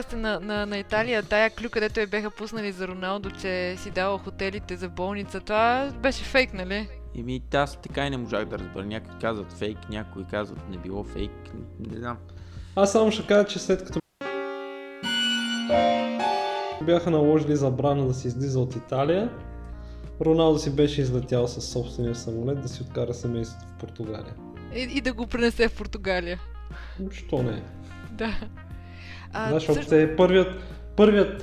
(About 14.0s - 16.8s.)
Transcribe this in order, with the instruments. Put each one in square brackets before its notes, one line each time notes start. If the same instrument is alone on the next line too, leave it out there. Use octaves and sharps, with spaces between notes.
[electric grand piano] C#4 G4
[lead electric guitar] A#3 A#5 [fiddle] F#6
[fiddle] C4 D#4 [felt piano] D5 F5
[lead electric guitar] F#4 G4 [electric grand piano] F#5 G#5 [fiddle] A5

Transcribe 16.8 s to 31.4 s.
бяха наложили забрана да се излиза от Италия, Роналдо си беше излетял със собствения самолет да си откара семейството в Португалия. И, и да го пренесе в Португалия. Що не? Да. А, Знаеш, също- също... е първият, първият